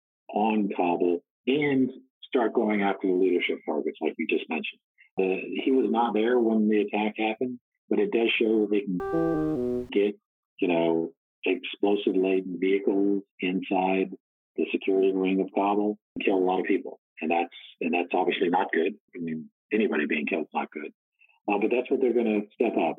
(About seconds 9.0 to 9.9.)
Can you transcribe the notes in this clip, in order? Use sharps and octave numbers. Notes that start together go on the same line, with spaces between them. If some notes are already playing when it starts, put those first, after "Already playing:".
Already playing: G4
E3
D#3
B2